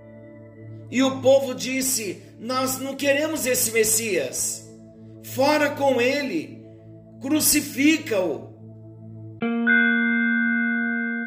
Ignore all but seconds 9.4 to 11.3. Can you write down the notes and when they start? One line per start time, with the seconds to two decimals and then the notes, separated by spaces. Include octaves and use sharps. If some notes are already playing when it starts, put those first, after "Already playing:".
9.42 A#3
9.67 F#6 G6 C7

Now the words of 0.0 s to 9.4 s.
E o povo disse: Nós não queremos esse Messias. Fora com ele, crucifica-o.